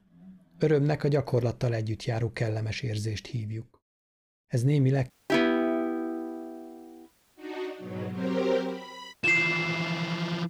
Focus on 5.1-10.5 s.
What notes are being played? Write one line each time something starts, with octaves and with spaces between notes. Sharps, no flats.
B3 E4 G4
D4 D#4 F#4
G#2 B2 F#3
F#3 C4 G4 A#4 C5
B5
E3 F3 C7 E7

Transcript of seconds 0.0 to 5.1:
Örömnek a gyakorlattal együtt járó kellemes érzést hívjuk. Ez némileg